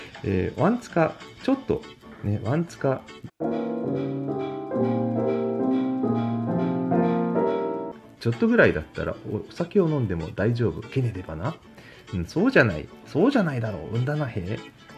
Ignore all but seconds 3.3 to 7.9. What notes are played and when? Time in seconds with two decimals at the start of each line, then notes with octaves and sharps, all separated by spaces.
3.40 E3 A#3 C#4 F4
3.84 C#3 G3 C#4
4.28 G#3 E4 G4
4.71 A#2 G3 C4 G4 C5
5.16 A#3 E4 G4 C5
5.59 C3 G3 C4 G4 C5
6.03 A#2 G#3 E4 G#4
6.47 C3 F3 C4
6.91 F3 A#3 F4
7.35 G3 C#4 E4 A#4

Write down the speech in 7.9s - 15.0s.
ちょっとぐらいだったらお酒を飲んでも大丈夫。ケネでばな。うん、そうじゃない。そうじゃないだろう。うんだなへ。